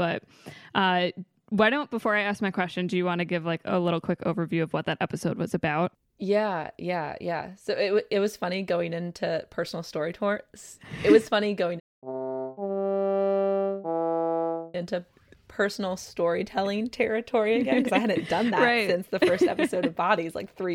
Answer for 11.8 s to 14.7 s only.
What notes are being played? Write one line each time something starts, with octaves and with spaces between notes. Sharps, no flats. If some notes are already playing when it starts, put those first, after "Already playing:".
C3
G3
E3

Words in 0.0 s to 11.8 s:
But uh why don't before I ask my question, do you want to give like a little quick overview of what that episode was about? Yeah, yeah, yeah. So it it was funny going into personal story tours. It was funny going